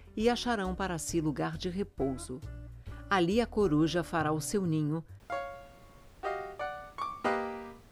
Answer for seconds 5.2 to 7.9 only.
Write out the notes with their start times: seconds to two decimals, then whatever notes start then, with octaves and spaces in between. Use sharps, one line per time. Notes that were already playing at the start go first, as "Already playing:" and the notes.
5.30 C#5 F5
6.23 F#4 G4 D#5 F5
6.59 D5 F#5
6.98 C#6 D6
7.24 A#3 G4 B4 D#5 F5 F#6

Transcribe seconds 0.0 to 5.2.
e acharão para si lugar de repouso. Ali a coruja fará o seu ninho,